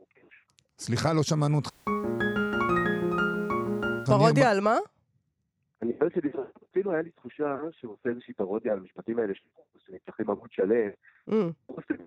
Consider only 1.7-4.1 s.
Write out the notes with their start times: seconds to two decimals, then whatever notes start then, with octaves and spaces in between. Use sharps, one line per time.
1.87 G#3 C#6
2.04 A#2
2.20 G#3 G#6
2.36 G#3 F6
2.53 A#2 F6
2.61 C#6
2.69 F3 D#6
2.76 A#6
2.85 G#3 G#6
3.02 F3
3.11 D#6
3.18 G#3 F6
3.34 G#3
3.50 A#2 C#6
3.66 G#3
3.83 A#2 F6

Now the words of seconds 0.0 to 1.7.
סליחה, לא שמענו אותך.